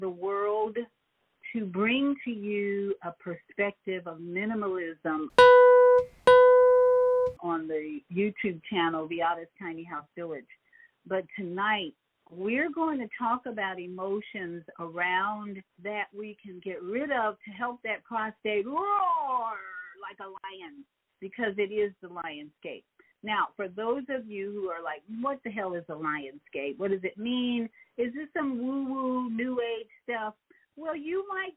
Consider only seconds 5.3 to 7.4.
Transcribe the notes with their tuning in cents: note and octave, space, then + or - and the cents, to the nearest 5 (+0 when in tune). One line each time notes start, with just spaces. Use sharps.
B4 +10
B4 +25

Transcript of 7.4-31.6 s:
on the YouTube channel, Viyahta's Tiny House Village. But tonight, we're going to talk about emotions around that we can get rid of to help that prostate roar like a lion because it is the Lionsgate. Now, for those of you who are like, what the hell is a Lionsgate? What does it mean? Is this some woo-woo, new age stuff? Well, you might